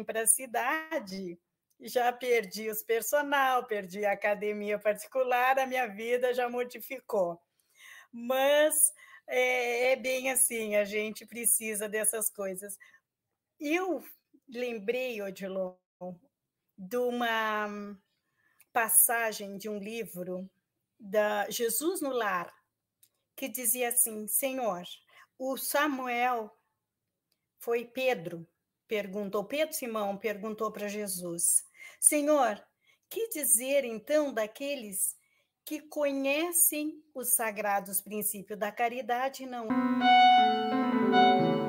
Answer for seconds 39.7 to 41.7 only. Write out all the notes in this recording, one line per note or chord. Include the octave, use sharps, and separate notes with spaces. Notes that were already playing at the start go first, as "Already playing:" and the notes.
Already playing: B3 C4
F#5
A3
C4
B3
A3
G3
F#3 F#5
E3
D3